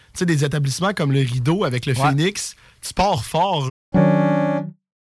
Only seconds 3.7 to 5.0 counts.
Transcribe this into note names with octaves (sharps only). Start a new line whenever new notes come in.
D#3 F#3 C#4 D4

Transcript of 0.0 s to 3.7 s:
tu sais, des établissements comme le Rideau, avec le Ouais. Phoenix. Tu pars fort.